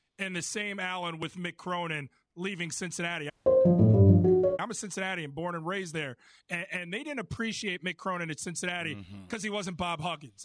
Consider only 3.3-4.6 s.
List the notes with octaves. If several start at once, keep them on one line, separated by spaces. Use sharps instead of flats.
C5
F3
A2
G2
F3
F#4
C#5